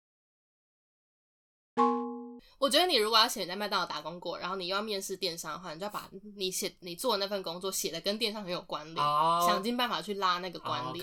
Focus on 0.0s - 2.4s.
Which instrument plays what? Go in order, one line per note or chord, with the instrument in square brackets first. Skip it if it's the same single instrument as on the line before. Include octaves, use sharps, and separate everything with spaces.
[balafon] B3 A#4 G#5 C6 C#6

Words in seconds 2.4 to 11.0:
我觉得你如果要写你在麦当劳打工过，然后你又要面试电商的话，你就要把你写你做的那份工作写的跟电商很有关联，哦想尽办法去拉那个关哦，联。